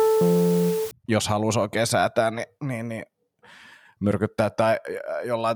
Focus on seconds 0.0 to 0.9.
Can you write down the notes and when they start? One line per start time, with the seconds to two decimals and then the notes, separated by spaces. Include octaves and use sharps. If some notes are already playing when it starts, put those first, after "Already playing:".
Already playing: A4
0.21 F3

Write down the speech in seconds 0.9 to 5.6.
jos haluaisi oikein säätää, niin, niin, niin myrkyttää tai jollain